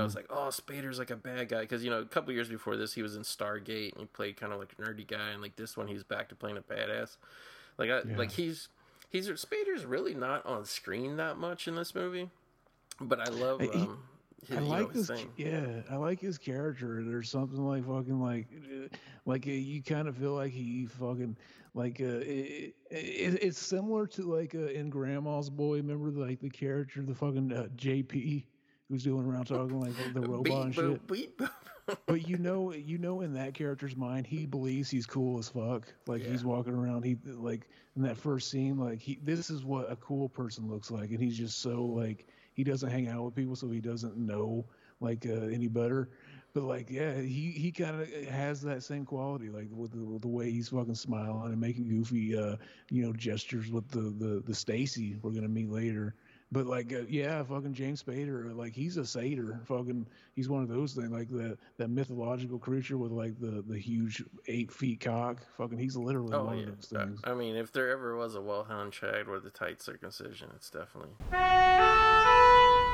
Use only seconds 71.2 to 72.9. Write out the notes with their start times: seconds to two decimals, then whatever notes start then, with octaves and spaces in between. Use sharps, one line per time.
71.33 F#4
71.79 A4
72.25 B4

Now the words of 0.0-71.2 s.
I was mm-hmm. like, oh, Spader's like a bad guy because you know a couple years before this, he was in Stargate and he played kind of like a nerdy guy, and like this one, he's back to playing a badass. Like I like he's he's Spader's really not on screen that much in this movie, but I love He- um, his, I like his thing. Yeah, I like his character. There's something like fucking like, uh, like uh, you kind of feel like he fucking like uh, it, it, it's similar to like uh, in Grandma's Boy. Remember like the character, the fucking uh, JP, who's doing around talking like the robot and shit. beep, but you know, you know, in that character's mind, he believes he's cool as fuck. Like he's walking around, he like in that first scene, like he, this is what a cool person looks like, and he's just so like he doesn't hang out with people, so he doesn't know like uh, any better. But like, yeah, he he kind of has that same quality, like with the, with the way he's fucking smiling and making goofy, uh, you know, gestures with the the the Stacy we're gonna meet later. But like, uh, yeah, fucking James Spader, like he's a satyr. Fucking, he's one of those things, like that that mythological creature with like the the huge eight feet cock. Fucking, he's literally Oh one yeah. of those things. I mean, if there ever was a well-hound Chad with a tight circumcision, it's definitely